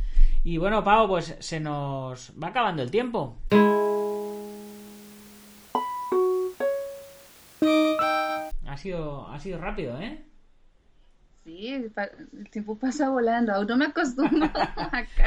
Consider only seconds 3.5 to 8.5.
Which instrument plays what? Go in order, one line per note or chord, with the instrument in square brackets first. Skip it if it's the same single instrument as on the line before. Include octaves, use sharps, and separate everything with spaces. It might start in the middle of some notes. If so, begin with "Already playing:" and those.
[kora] G#3 E4
[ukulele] B5
F#4
C#5
[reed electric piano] D#4 [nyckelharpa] D#5 D6
[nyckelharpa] D#4 G5 [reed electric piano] E6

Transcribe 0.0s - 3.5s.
Y bueno, Pau, pues se nos va acabando el tiempo.